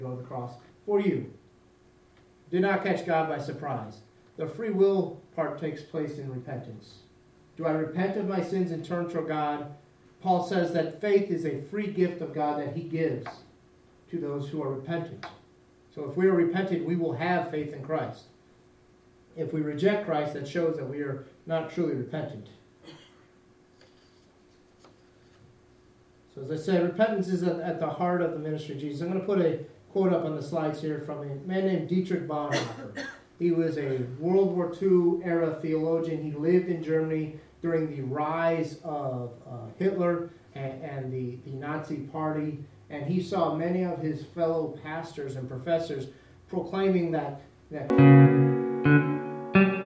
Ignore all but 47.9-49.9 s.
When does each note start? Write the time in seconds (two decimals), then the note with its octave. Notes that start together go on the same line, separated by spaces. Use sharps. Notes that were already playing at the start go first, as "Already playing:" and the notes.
Already playing: A#3 C#4 F#4 B4
47.98 C#3
48.85 D3
49.55 G3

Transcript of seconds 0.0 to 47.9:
go to the cross for you. Do not catch God by surprise. The free will part takes place in repentance. Do I repent of my sins and turn to God Paul says that faith is a free gift of God that he gives to those who are repentant. So if we are repentant, we will have faith in Christ. If we reject Christ, that shows that we are not truly repentant. So as I said, repentance is at the heart of the ministry of Jesus. I'm going to put a quote up on the slides here from a man named Dietrich Bonhoeffer. He was a World War II era theologian. He lived in Germany during the rise of uh, Hitler and, and the, the Nazi Party, and he saw many of his fellow pastors and professors proclaiming that, that